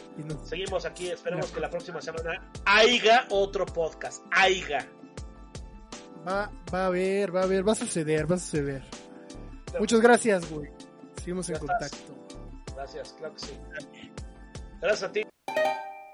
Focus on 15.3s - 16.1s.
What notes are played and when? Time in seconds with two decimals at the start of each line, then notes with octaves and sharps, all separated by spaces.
15.48 G5
15.56 D#5
15.65 G5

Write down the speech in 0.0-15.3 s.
nos- Seguimos aquí. Esperemos que la próxima semana haya otro podcast. Haiga. va, va a haber, va a haber, va a suceder, va a suceder. Muchas gracias, güey. Seguimos en estás. contacto. Gracias, claro que sí. Gracias a ti.